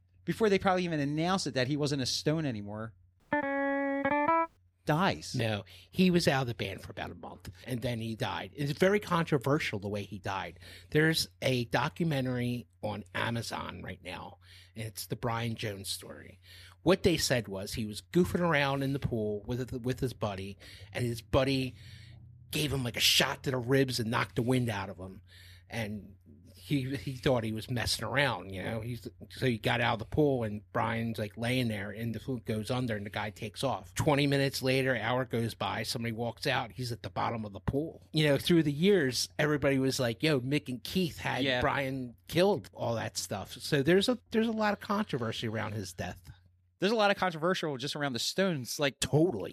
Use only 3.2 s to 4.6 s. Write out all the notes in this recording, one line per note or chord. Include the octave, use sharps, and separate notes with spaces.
D4
C#4
C#4
D4
E4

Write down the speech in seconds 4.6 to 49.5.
dies. No, he was out of the band for about a month and then he died. It's very controversial the way he died. There's a documentary on Amazon right now, and it's the Brian Jones story. What they said was he was goofing around in the pool with with his buddy, and his buddy gave him like a shot to the ribs and knocked the wind out of him. And he he thought he was messing around, you know. He's so he got out of the pool and Brian's like laying there and the food goes under and the guy takes off. Twenty minutes later, hour goes by, somebody walks out, he's at the bottom of the pool. You know, through the years, everybody was like, Yo, Mick and Keith had Yeah. Brian killed, all that stuff. So there's a there's a lot of controversy around his death. There's a lot of controversial just around the Stones, like Totally.